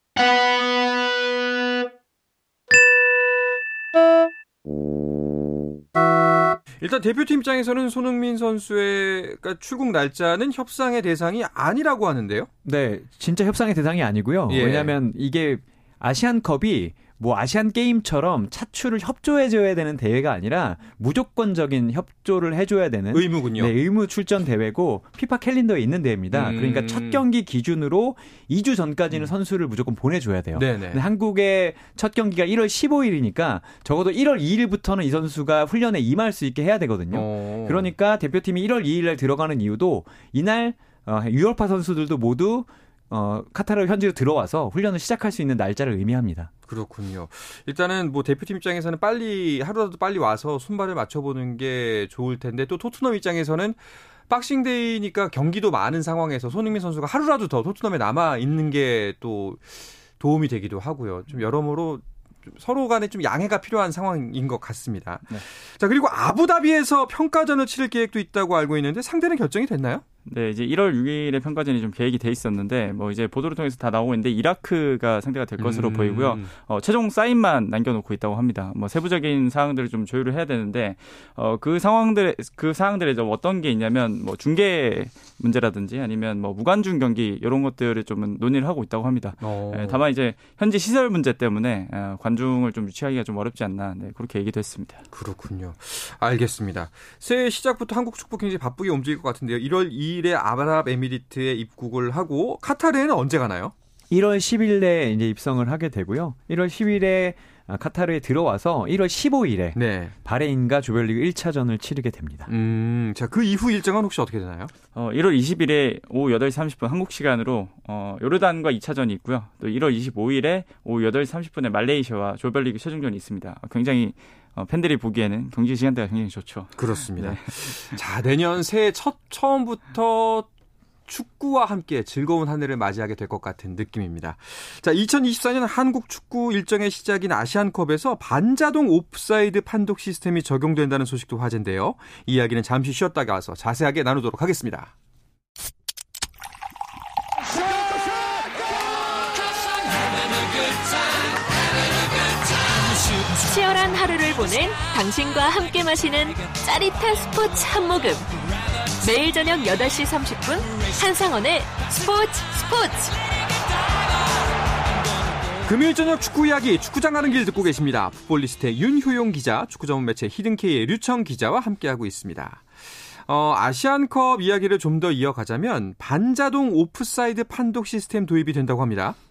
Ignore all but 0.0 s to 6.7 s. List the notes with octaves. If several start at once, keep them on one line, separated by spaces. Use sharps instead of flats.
B4 F#5
B4 A6 E7
E4
D2
E3 F#4 E5